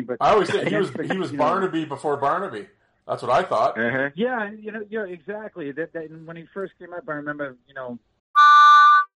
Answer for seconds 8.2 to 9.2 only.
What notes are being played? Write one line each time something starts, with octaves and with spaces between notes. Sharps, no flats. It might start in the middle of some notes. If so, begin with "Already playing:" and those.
D6 F#6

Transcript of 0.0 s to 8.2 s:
But I always say he was he was you know- Barnaby before Barnaby. That's what I thought. Uh-huh. yeah, you know, yeah, exactly. That, that when he first came up, I remember, you know,